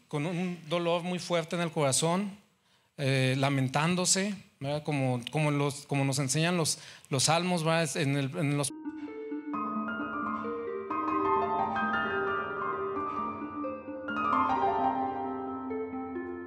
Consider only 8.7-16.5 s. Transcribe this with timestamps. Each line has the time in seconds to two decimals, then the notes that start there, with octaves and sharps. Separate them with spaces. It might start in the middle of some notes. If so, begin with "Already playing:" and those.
Already playing: D#4
8.85 D4
9.08 A4
9.31 D4
9.53 A3 C6 D#6
9.76 A3
9.88 F6
9.99 D4 D#6
10.13 D6
10.22 A3 C6 D#6
10.44 A#4
10.67 G4
10.90 D#4 C6 D#6
11.08 C6 D#6
11.14 G4
11.25 A5 C6
11.36 A3
11.42 F5 A5
11.59 A3 G5 A#5
11.75 D#6 G6
11.82 A3
11.93 F6 A6
12.05 G4
12.10 D#6 G6
12.27 A3 D6 F6
12.50 G4
12.57 D6
12.61 C6 D#6
12.73 G4
12.96 D4 D6
13.06 D#6
13.16 A3 A#5 D6
13.41 D4
13.64 C5
13.88 D4
14.08 A3 F6
14.16 D#6
14.24 D6
14.32 C4 A5 C6
14.49 G5 A#5
14.56 G4
14.62 G5
14.67 F5 A5
14.79 C4
14.84 G5 A#5
15.01 G4
15.25 C4
15.47 C4
15.70 A4
15.93 C4
16.15 F4